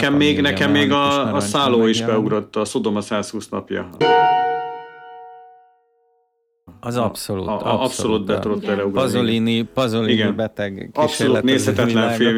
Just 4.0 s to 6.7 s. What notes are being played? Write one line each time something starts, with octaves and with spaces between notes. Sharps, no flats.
A#4 F#5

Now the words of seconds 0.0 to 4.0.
Nekem még, nekem még a, a szálló is beugrott, a Szodoma 120 napja.